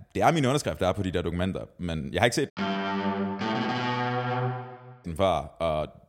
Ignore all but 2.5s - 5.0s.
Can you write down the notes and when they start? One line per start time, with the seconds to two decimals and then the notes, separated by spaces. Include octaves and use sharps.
2.59 G2
3.41 A2
3.55 B2
3.69 B2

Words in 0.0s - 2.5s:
det er min underskrift, der er på de der dokumenter, men jeg har ikke set